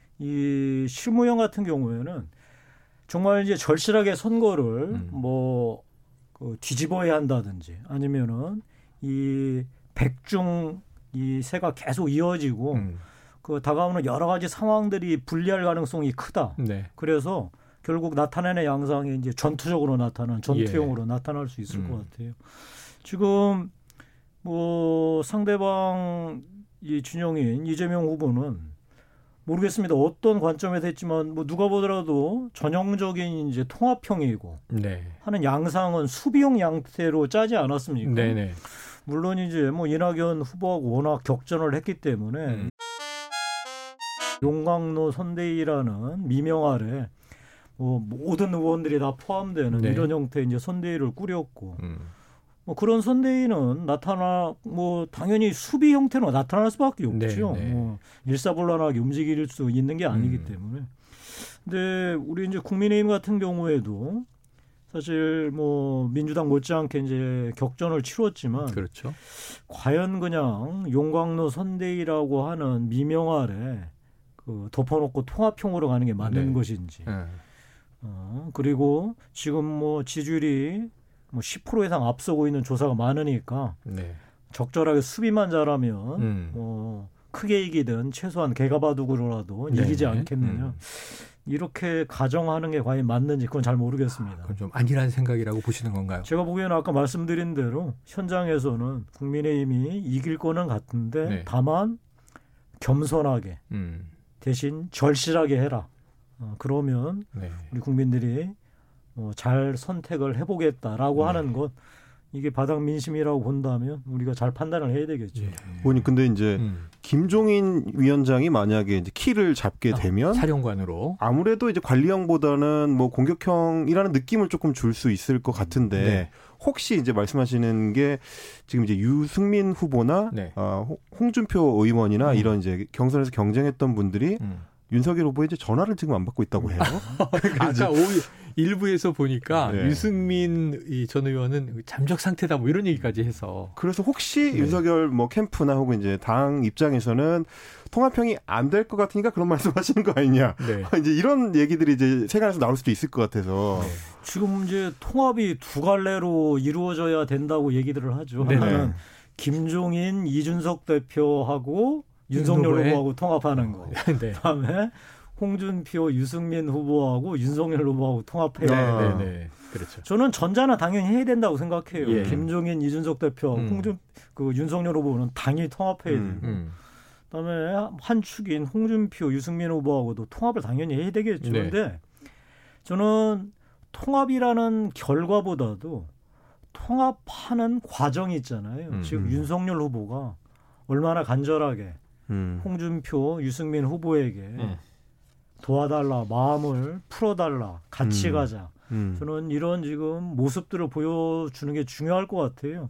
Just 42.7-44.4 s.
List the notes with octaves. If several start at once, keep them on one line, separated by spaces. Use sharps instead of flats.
A#4
D4
F5 G#5
C4
A#5
B3 D#4 E4